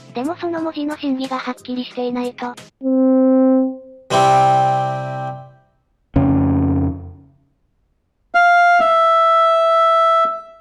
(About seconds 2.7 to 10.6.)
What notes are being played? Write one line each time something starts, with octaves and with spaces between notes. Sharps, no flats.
C4
C3 G3 C4 E4 G4
F2 C#3 C#4
F5
E5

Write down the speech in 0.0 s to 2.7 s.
でもその文字の真偽がはっきりしていないと。